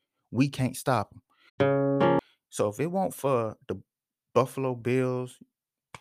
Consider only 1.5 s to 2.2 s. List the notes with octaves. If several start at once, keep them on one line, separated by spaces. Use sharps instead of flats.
C#3
F3 A#3 C#4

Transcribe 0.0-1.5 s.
we can't stop them.